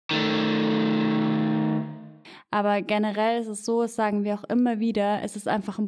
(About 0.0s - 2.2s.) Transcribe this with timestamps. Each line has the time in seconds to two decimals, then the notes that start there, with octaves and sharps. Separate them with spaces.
0.11 D#3 A3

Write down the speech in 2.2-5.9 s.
Aber generell ist es so, das sagen wir auch immer wieder, es ist einfach ein